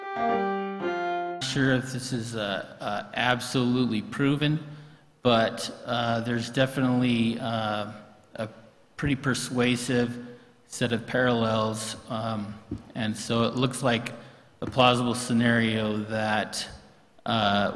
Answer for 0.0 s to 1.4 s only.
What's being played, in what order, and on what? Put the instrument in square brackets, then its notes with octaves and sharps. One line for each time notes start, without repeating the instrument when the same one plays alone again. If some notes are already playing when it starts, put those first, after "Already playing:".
Already playing: [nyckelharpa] G4
[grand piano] A#3
G3
[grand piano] F3 [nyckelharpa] F4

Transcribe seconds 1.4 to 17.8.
sure if this is uh, uh, absolutely proven, but uh, there's definitely uh, a pretty persuasive set of parallels, um, and so it looks like a plausible scenario that uh,